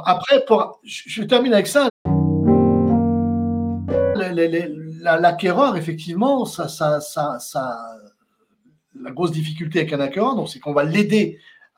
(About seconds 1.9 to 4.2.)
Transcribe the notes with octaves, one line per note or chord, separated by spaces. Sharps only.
F#2 D#3
A#2 G3 C4
A#3
C4 B4 C#5 D5